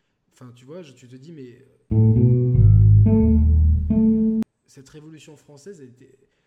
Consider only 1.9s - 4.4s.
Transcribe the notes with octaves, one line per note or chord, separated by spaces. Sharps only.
A2
B2
G#1
A3
D#1
A3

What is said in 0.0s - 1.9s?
Enfin, tu vois, je, tu te dis, mais